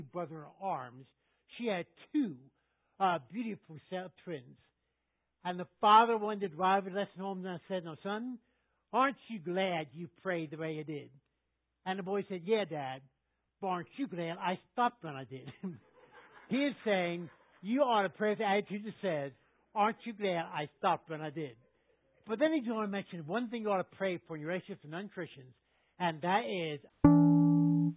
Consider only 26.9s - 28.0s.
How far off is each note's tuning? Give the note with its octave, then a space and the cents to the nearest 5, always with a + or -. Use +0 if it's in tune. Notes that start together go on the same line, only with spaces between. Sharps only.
E3 +0 D4 -30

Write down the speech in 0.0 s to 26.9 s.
brother in arms. She had two uh, beautiful twins. And the father wanted to drive the lesson home and I said, No, son, aren't you glad you prayed the way you did? And the boy said, Yeah, Dad, but aren't you glad I stopped when I did? he is saying, You ought to pray with the attitude that says, Aren't you glad I stopped when I did? But then he's going to mention one thing you ought to pray for in your relationship to non Christians, and that is